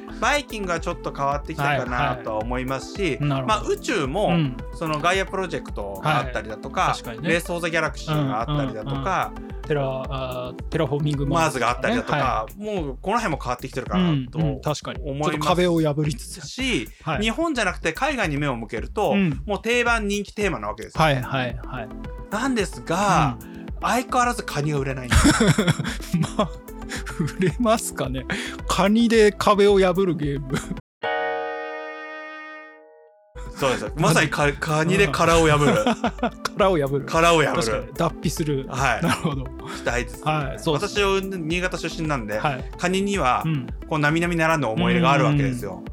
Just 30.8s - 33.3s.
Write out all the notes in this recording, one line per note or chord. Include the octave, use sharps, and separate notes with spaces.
D#4 A#4 C#5 D#5 F#5 G#5 F#6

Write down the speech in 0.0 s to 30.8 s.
バイキングはちょっと変わってきたかなとは思いますし、はいはい、まあ、宇宙も、うん、そのガイアプロジェクトがあったりだとか、はい。ね、レース・フォー・ザ・ギャラクシーがあったりだとか、うんうんうん、テラあテラフォーミングマーズ、があったりだとか、もうこの辺も変わってきてるかなと思います、うん、壁を破りつつ。し、日本じゃなくて海外に目を向けると、もう定番人気テーマなわけですよ、はいはいはい、なんですが、相変わらずカニが売れない。まあ売れますかね。カニで壁を破るゲーム